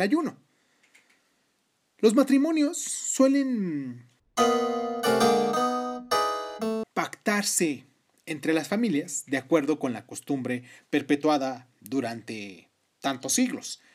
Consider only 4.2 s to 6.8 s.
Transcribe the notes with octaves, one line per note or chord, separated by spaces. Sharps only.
A#2 B3 F4 D#5 B5 C6
C3 A3 C#4 A#4 D5 F#5
D3 G#3 A#3 D4 G5 D6
B3 D#4
D#4 E4 G#4 B4 D5
A3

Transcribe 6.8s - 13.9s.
pactarse entre las familias de acuerdo con la costumbre perpetuada durante tantos siglos,